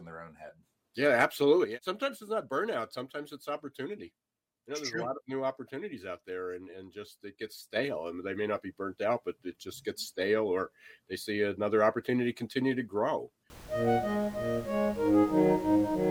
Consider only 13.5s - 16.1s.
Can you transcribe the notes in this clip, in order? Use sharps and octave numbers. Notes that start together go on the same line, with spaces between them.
A#2 D#5
F#5
G#3 D#5
A#2 D#5
G#3 C#5
G#2 A#4
G#4
D#3 F#3 D#4
D#4
G#2 D#4
D#4
D#3 F#3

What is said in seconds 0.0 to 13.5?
in their own head. Yeah, absolutely. Sometimes it's not burnout, sometimes it's opportunity you know, there's True. a lot of new opportunities out there, and and just it gets stale, and they may not be burnt out, but it just gets stale, or they see another opportunity continue to grow.